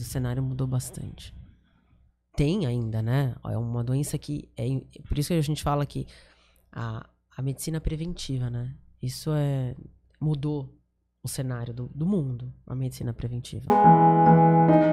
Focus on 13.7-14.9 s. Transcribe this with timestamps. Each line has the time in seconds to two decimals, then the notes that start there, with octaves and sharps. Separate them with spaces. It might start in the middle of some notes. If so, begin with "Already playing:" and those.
Already playing: G#3 B3
13.84 E3
14.26 E3
14.68 D#4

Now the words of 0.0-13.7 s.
O cenário mudou bastante. Tem ainda, né? É uma doença que. É, por isso que a gente fala que a, a medicina preventiva, né? Isso é. Mudou o cenário do, do mundo, a medicina preventiva.